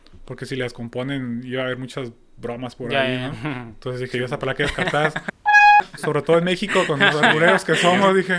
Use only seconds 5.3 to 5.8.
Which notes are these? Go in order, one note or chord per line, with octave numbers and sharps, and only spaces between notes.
G#5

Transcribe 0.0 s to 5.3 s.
porque si las componen iba a haber muchas bromas por ahí. ¿no? Entonces dije, yo esa palabra que descartar,